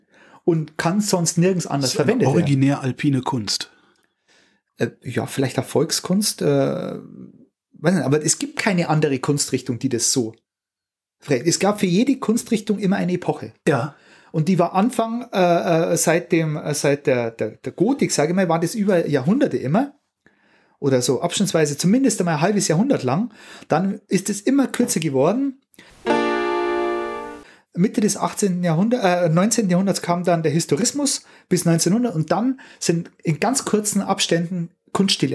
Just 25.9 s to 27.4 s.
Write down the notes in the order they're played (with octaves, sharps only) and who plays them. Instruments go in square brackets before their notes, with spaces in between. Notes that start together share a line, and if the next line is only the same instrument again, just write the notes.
[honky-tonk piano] A#3 D4 [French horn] F4 [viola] G#4 D5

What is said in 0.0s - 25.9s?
und kann sonst nirgends anders Das ist verwendet werden. originär alpine Kunst. Äh, ja, vielleicht auch Volkskunst, äh, weiß nicht, aber es gibt keine andere Kunstrichtung, die das so. Es gab für jede Kunstrichtung immer eine Epoche. Ja. Und die war Anfang, äh, äh, seit, dem, äh, seit der, der, der Gotik, sage ich mal, war das über Jahrhunderte immer. Oder so abschnittsweise zumindest einmal ein halbes Jahrhundert lang. Dann ist es immer kürzer geworden.